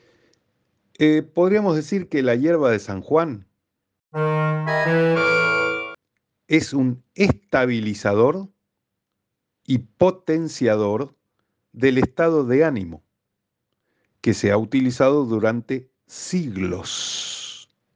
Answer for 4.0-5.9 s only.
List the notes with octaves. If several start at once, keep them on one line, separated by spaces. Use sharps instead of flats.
D#3
G4 A#4 D#5 E5 G#5 B5
E3
E2 A2 B4 C#6 D6 F6